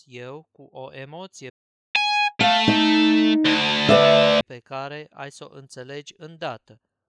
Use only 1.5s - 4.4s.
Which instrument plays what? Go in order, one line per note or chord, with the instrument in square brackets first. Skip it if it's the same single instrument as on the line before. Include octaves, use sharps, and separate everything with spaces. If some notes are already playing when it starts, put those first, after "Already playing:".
[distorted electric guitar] G#5
[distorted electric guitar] A3 [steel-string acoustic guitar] F5
[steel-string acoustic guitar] D#4
[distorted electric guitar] D2 D3
[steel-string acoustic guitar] B4 D5 E5